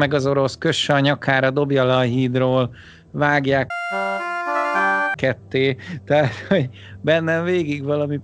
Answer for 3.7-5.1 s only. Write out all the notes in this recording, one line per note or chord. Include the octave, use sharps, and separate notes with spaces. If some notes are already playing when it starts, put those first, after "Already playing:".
Already playing: F5
G3
F4
D4
E5
F5
G3 G5